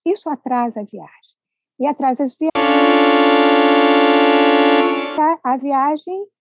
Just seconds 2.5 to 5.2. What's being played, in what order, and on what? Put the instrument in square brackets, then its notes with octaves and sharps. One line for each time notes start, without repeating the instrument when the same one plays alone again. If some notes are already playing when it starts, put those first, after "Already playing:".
[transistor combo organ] C#4 D4 F4 A4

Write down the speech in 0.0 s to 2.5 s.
Isso atrasa a viagem. E atrasa